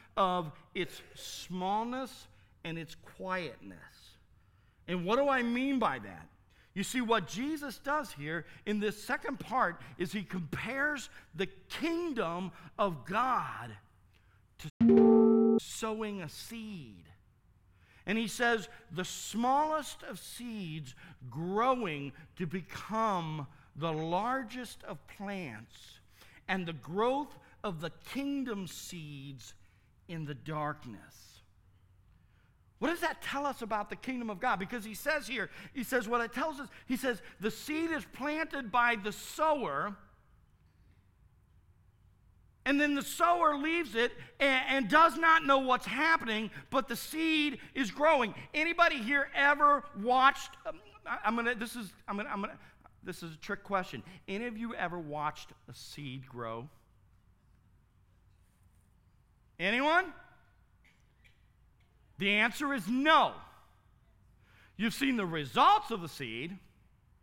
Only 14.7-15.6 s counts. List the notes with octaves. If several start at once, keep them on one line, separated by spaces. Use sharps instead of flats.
A#3
G4
A4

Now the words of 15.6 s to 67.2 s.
sowing a seed. And he says, the smallest of seeds growing to become the largest of plants, and the growth of the kingdom seeds in the darkness. What does that tell us about the kingdom of God? Because he says here, he says, what it tells us, he says, the seed is planted by the sower and then the sower leaves it and, and, does not know what's happening, but the seed is growing. Anybody here ever watched? Um, I, I'm gonna. This is. I'm gonna. I'm gonna. This is a trick question. Any of you ever watched a seed grow? Anyone? The answer is no. You've seen the results of the seed,